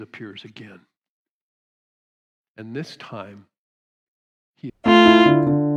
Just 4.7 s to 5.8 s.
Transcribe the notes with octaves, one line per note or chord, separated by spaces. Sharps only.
A3 F4
E4
D3
D3